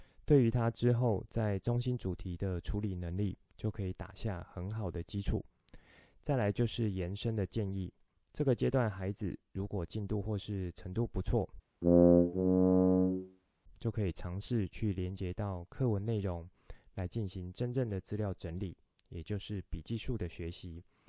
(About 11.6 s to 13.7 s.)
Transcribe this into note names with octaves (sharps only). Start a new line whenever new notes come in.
F2
F#2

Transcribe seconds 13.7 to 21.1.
就可以尝试去连接到课文内容，来进行真正的资料整理，也就是笔记术的学习。